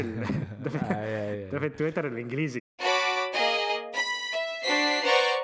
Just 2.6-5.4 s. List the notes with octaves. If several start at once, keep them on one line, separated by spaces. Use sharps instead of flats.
F#4 C#5 A5 B5 D6
A#3 G#4 D#5 G#5
B5 B6
E5
D4 F#4 C5 B6 C7
B4 C5 D5 F#5 A#5 C#6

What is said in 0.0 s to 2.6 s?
ال... ده في آي ده في التويتر الإنجليزي